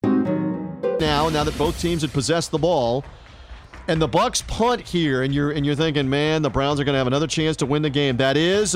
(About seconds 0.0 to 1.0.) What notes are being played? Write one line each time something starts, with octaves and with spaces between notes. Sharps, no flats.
G#3 C4 D#4 F#4 G4
D#3 F#3
E2
G4 B4 C5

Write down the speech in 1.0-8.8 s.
now, now that both teams had possessed the ball. And the Bucks punt here, and you're and you're thinking, man, the Browns are going to have another chance to win the game. That is